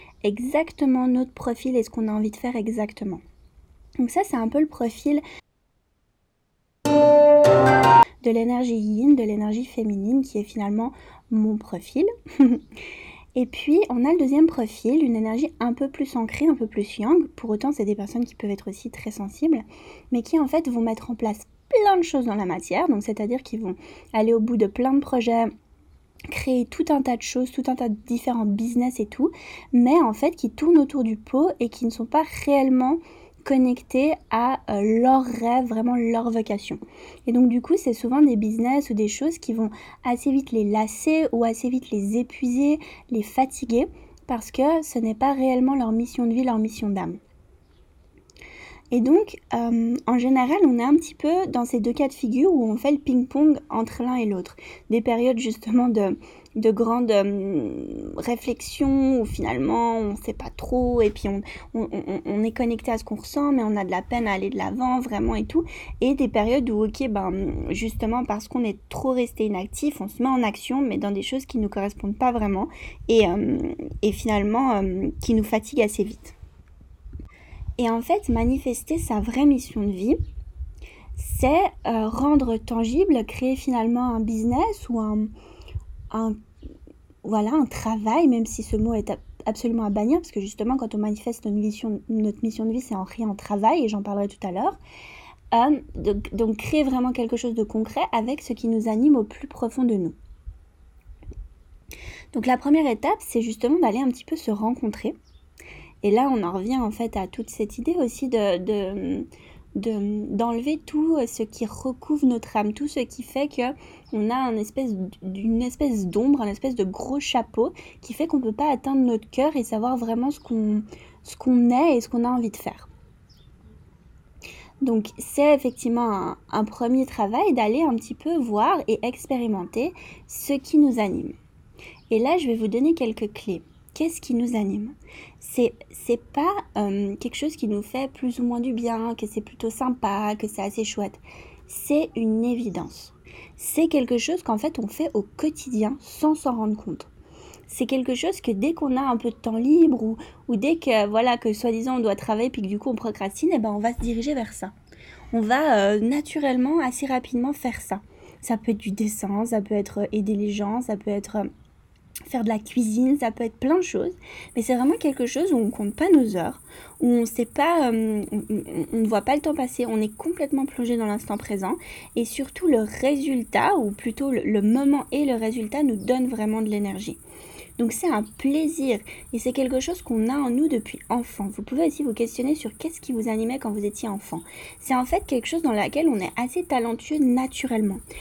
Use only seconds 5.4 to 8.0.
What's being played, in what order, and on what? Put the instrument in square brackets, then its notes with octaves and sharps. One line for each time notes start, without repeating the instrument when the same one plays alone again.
[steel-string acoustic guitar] D4
F2 C3
[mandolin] D4 D6 G6
[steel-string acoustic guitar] F4 [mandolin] A#5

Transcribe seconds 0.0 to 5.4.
exactement notre profil et ce qu'on a envie de faire exactement. Donc ça c'est un peu le profil